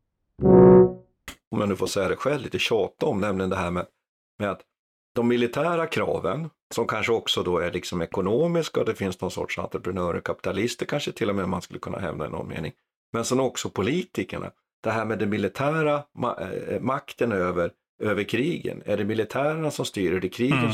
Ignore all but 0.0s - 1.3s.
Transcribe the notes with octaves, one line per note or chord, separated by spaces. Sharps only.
C#2 B2 F#3